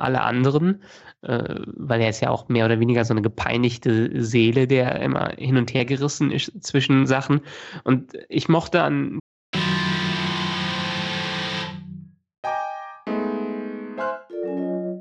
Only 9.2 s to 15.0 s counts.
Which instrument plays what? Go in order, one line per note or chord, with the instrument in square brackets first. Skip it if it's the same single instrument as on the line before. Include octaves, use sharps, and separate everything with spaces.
[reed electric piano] F#2 D#3 F#3 [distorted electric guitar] A2 F3
[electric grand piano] D#5 G5 G#5 A#5 D6
G#3 A3 B3 D#4
C5 E5 G#5 C6 F6 F#6
[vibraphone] F4 A4 A#4 D5
F#3 C#4 G#5
F#3 F4 C#5 D#5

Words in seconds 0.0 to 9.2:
alle anderen, äh, weil er ist ja auch mehr oder weniger so eine gepeinigte Seele, der immer hin und her gerissen ist zwischen Sachen. Und ich mochte an